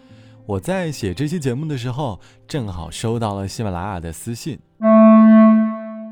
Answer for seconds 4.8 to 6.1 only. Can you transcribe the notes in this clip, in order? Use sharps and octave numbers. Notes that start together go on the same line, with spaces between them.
A3